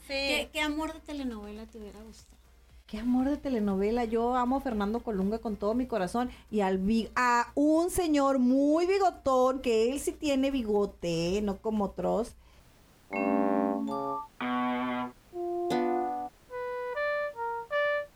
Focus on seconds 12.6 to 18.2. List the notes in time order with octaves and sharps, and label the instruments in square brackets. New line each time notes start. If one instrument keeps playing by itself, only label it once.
[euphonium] G2 [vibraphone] A3 C#4
[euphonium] C#3 [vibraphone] A5 D6
[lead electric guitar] B2
[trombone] F4
[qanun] B3 D4
[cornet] B4
D5
A#4
D5